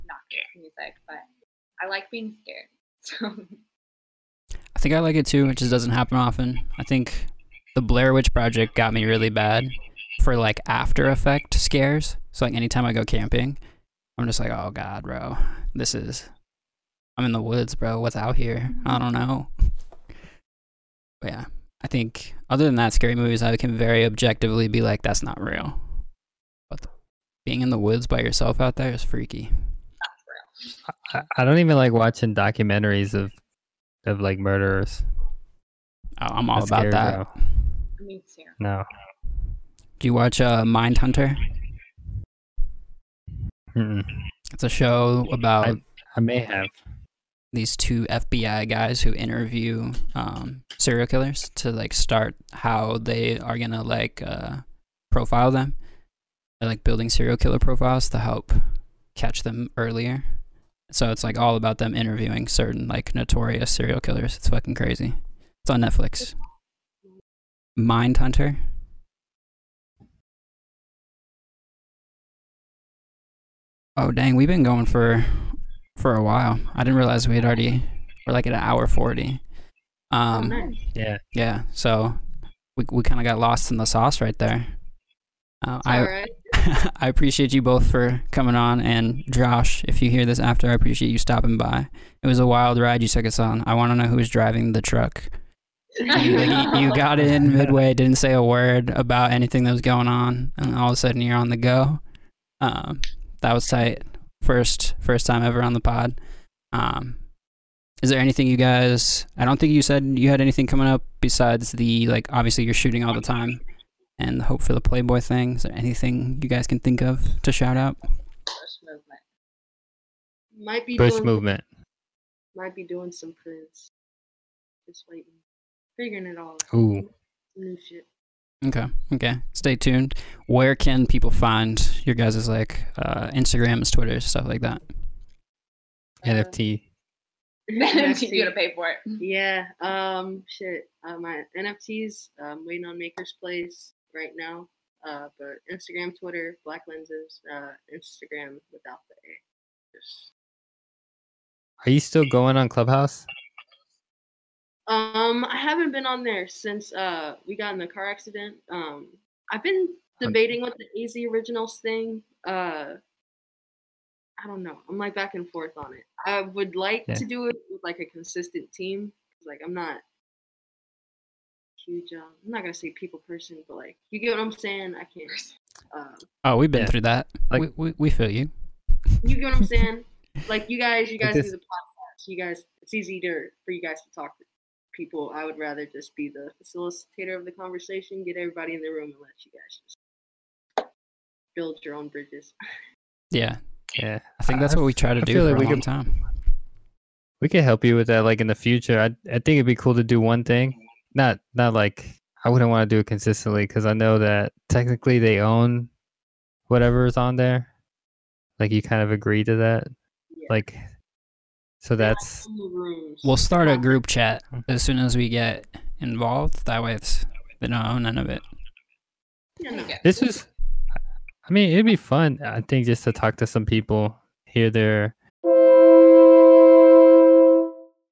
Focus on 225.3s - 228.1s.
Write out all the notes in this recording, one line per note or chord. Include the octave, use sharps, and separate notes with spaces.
E4 C5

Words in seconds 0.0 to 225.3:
Not good music, but I like being scared. So I think I like it too. It just doesn't happen often. I think the Blair Witch Project got me really bad for like after effect scares. So like anytime I go camping, I'm just like, oh god, bro, this is. I'm in the woods, bro. What's out here? I don't know. But yeah, I think other than that, scary movies, I can very objectively be like, that's not real. But being in the woods by yourself out there is freaky. I, I don't even like watching documentaries of of like murderers. Oh, I'm all That's about that. bro. me too. No. Do you watch uh, Mindhunter? Mm-mm. It's a show about I- I may have. These two FBI guys who interview um, serial killers to like start how they are gonna like uh, profile them. They're like building serial killer profiles to help catch them earlier. So it's like all about them interviewing certain like notorious serial killers. It's fucking crazy. It's on Netflix. Mindhunter. Oh dang, we've been going for for a while. I didn't realize we had already we're like at an hour forty. Oh, Um, nice. Yeah. yeah, so we we kind of got lost in the sauce right there. Uh, I All right. I appreciate you both for coming on, and Josh, if you hear this after, I appreciate you stopping by. It was a wild ride you took us on. I want to know who was driving the truck. You, you, you got in midway, didn't say a word about anything that was going on, and all of a sudden you're on the go. Um, that was tight. First, first time ever on the pod. Um, is there anything you guys? I don't think you said you had anything coming up besides the like. Obviously, you're shooting all the time, and the hope for the Playboy thing. Is there anything you guys can think of to shout out? Bush movement. Might be Bush doing, movement. Might be doing some prints. Just waiting, figuring it all. out. Ooh. New shit. Okay, okay. Stay tuned. Where can people find your guys' like uh, Instagrams, Twitters, stuff like that? Uh, NFT. you gotta pay for it. Yeah. Um. Shit. Uh, my NFTs. I'm waiting on Maker's Place right now. Uh. But Instagram, Twitter, Blacklenses. Uh. Instagram without the A. Just. Are you still going on Clubhouse? Um. I haven't been on there since uh we got in the car accident. Um. I've been debating with the AZ Originals thing. Uh. I don't know. I'm like back and forth on it. I would like Yeah. to do it with like a consistent team. Like I'm not huge. Um, I'm not gonna say people person, but like you get what I'm saying. I can't. Uh, Oh, we've been Yeah. through that. Like- we, we we feel you. you get what I'm saying. Like you guys, you guys do the podcast. You guys, it's easy to for you guys to talk to people. I would rather just be the facilitator of the conversation, get everybody in the room, and let you guys just build your own bridges. Yeah, Yeah. I think that's what we try to I do feel for like a we long could- time. We could help you with that like in the future. I I think it'd be cool to do one thing. Not not like I wouldn't want to do it consistently because I know that technically they own whatever is on there. Like you kind of agree to that. Yeah. Like so that's In the rooms. We'll start a group chat as soon as we get involved. That way, it's they don't own none of it. Yeah, no. Okay. this is I mean, it'd be fun, I think, just to talk to some people, hear their